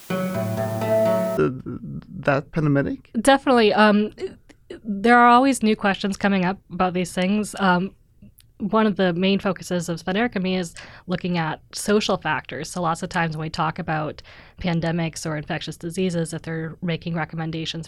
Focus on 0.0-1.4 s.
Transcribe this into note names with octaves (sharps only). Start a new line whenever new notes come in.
F#3
A2
A2
A3
F#3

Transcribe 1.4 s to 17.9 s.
uh, that pandemic? Definitely. Um, there are always new questions coming up about these things. Um, one of the main focuses of me is looking at social factors. So lots of times when we talk about pandemics or infectious diseases, if they're making recommendations